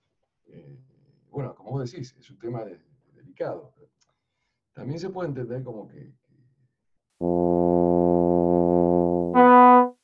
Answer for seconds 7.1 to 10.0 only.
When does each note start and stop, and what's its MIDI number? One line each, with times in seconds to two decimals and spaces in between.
7.21 9.48 41
9.34 9.81 59